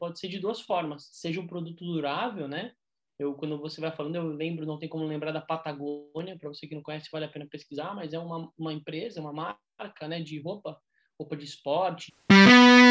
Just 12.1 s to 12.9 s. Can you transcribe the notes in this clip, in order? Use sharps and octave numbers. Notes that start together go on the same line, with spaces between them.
G3
B3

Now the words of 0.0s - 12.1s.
pode ser de duas formas. Seja um produto durável, né? Eu, quando você vai falando, eu lembro, não tem como lembrar da Patagônia, para você que não conhece, vale a pena pesquisar, mas é uma, uma empresa, uma marca né, de roupa roupa de esporte,